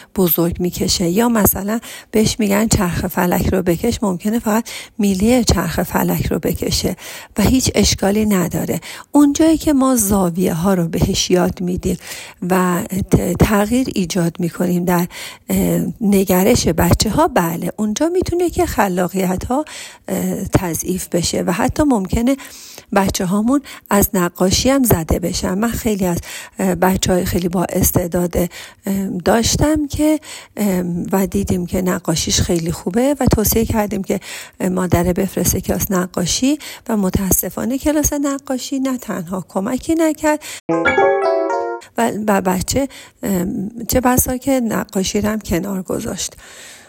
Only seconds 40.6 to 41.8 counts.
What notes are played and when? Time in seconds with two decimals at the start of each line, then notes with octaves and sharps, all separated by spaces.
40.69 E3 G#4 C5
40.85 C4 F6 G#6 C#7
40.97 G4 A4 C#5
41.22 E4 F#4 E5
41.50 F4 A#4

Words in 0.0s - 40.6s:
بزرگ می‌کشه. یا مثلا بهش میگن چرخ فلک رو بکش ممکنه فقط میلی چرخ فلک رو بکشه و هیچ اشکالی نداره. اونجایی که ما زاویه ها رو بهش یاد میدیم و تغییر ایجاد می‌کنیم در نگرش بچه ها بله اونجا می‌تونه که خلاقیت ها تضعیف بشه و حتی ممکنه بچه هامون از نقاشی هم زده بشن. من خیلی از بچه های خیلی با استعداد داشتم که و دیدیم که نقاشیش خیلی خوبه و توصیه کردیم که مادر بفرسته کلاس نقاشی و متاسفانه کلاس نقاشی نه تنها کمکی نکرد